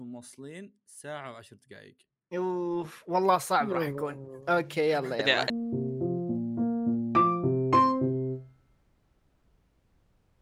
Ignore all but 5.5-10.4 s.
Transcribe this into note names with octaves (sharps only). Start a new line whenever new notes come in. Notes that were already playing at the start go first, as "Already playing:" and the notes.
Already playing: A#3
C3
F3
A#2
A#3
A#2
F3 D6
C3
C4 C6
C3